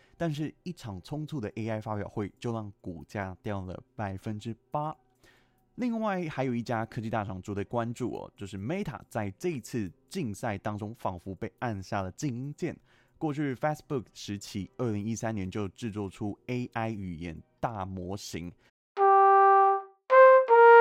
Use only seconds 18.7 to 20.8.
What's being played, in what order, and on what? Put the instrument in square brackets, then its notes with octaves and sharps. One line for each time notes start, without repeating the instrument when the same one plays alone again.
[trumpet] G4
C5
A#4